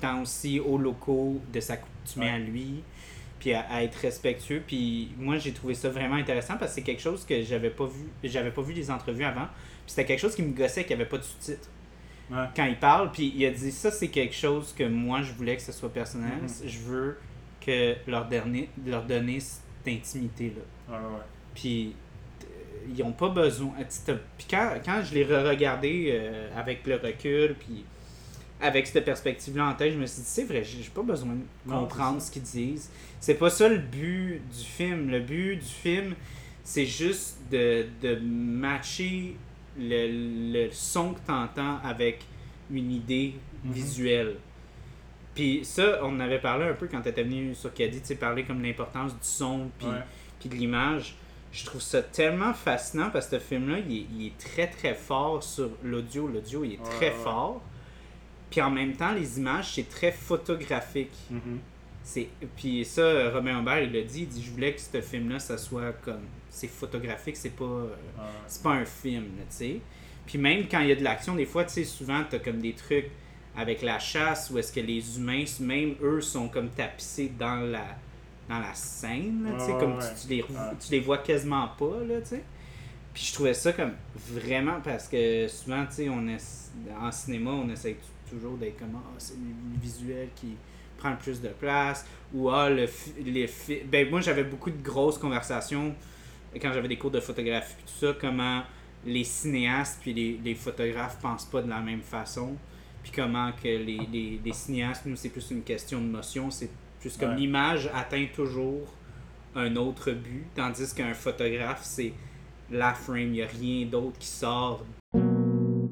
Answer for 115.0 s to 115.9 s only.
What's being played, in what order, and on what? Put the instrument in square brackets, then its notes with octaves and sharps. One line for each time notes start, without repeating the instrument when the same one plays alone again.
[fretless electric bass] B2 F#3 A#3